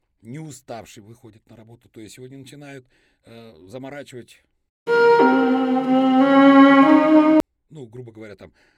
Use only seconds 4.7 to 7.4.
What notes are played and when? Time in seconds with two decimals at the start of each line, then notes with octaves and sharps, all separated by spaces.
4.89 A#4
5.21 C4
5.88 C4
6.21 C#4
6.86 D#4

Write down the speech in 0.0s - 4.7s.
не уставший выходит на работу, то есть его не начинают э, заморачивать,